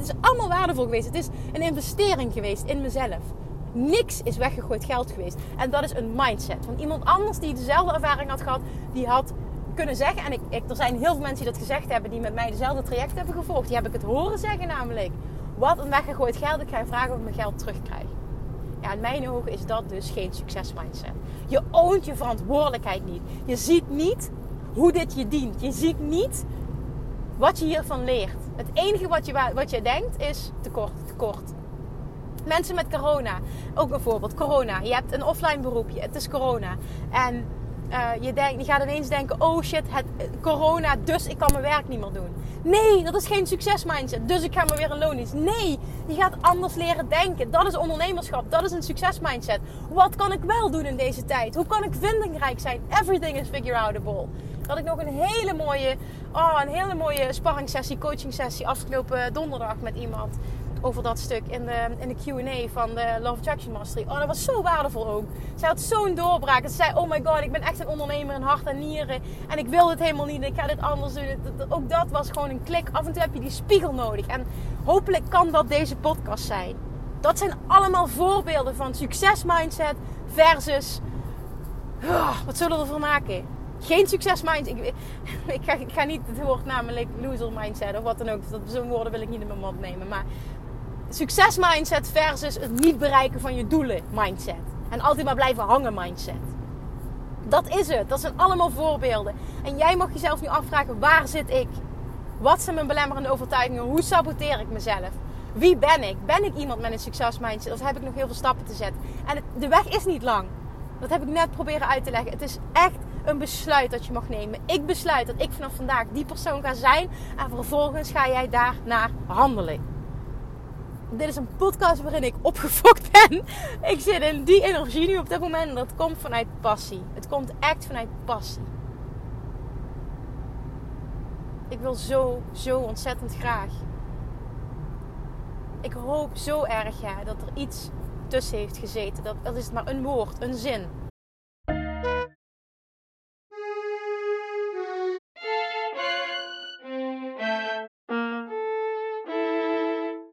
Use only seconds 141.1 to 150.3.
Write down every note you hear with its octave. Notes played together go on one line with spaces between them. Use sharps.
D2 D3 D#4 F5 A6
B4
G#4
F#4
A4 F5
F4 C#5 F#6 C7
F#6
C4
A3 E5 G6
A#3
A4
E4 A4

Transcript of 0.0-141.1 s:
Het is allemaal waardevol geweest. Het is een investering geweest in mezelf. Niks is weggegooid geld geweest. En dat is een mindset. Want iemand anders die dezelfde ervaring had gehad, die had kunnen zeggen. En ik, ik, er zijn heel veel mensen die dat gezegd hebben, die met mij dezelfde traject hebben gevolgd. Die heb ik het horen zeggen namelijk. Wat een weggegooid geld. Ik ga je vragen of ik mijn geld terugkrijg. Ja, in mijn ogen is dat dus geen succesmindset. Je oont je verantwoordelijkheid niet. Je ziet niet hoe dit je dient. Je ziet niet wat je hiervan leert. Het enige wat je, wat je denkt is tekort, tekort. Mensen met corona, ook een voorbeeld, corona. Je hebt een offline beroepje, het is corona. En uh, je, denkt, je gaat ineens denken: oh shit, het, corona, dus ik kan mijn werk niet meer doen. Nee, dat is geen succesmindset. Dus ik ga maar weer een loondienst. Nee, je gaat anders leren denken. Dat is ondernemerschap. Dat is een succesmindset. Wat kan ik wel doen in deze tijd? Hoe kan ik vindingrijk zijn? Everything is figure outable. Dat ik nog een hele mooie, oh, een hele mooie sparringssessie, coaching sessie afgelopen donderdag met iemand over dat stuk in de, in de Q&A van de Love Attraction Mastery. Oh, dat was zo waardevol ook. Zij had zo'n doorbraak. Ze zei, oh my god, ik ben echt een ondernemer in hart en nieren. En ik wil dit helemaal niet. Ik ga dit anders doen. Ook dat was gewoon een klik. Af en toe heb je die spiegel nodig. En hopelijk kan dat deze podcast zijn. Dat zijn allemaal voorbeelden van succesmindset versus... Oh, wat zullen we ervan maken? Geen succesmindset. Ik, ik, ga, ik ga niet het woord namelijk loser mindset of wat dan ook. Zo'n woorden wil ik niet in mijn mond nemen. Maar succes mindset versus het niet bereiken van je doelen mindset. En altijd maar blijven hangen mindset. Dat is het. Dat zijn allemaal voorbeelden. En jij mag jezelf nu afvragen: waar zit ik? Wat zijn mijn belemmerende overtuigingen? Hoe saboteer ik mezelf? Wie ben ik? Ben ik iemand met een succes mindset? Of heb ik nog heel veel stappen te zetten? En de weg is niet lang. Dat heb ik net proberen uit te leggen. Het is echt een besluit dat je mag nemen. Ik besluit dat ik vanaf vandaag die persoon ga zijn. En vervolgens ga jij daar naar handelen dit is een podcast waarin ik opgefokt ben. Ik zit in die energie nu op dit moment. En dat komt vanuit passie. Het komt echt vanuit passie. Ik wil zo, zo ontzettend graag. Ik hoop zo erg ja, dat er iets tussen heeft gezeten. Dat, dat is maar een woord, een zin.